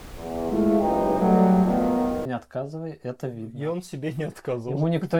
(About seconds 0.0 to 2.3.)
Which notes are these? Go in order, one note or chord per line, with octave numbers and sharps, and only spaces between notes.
E2
G#3 A3 E4 F4
F#1 C#2 D#4 G4 B4 G5
F#3 G3 A3
F#1 D#3 B3 F4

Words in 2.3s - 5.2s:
не отказывай, это видно. И он себе не отказывал. Ему никто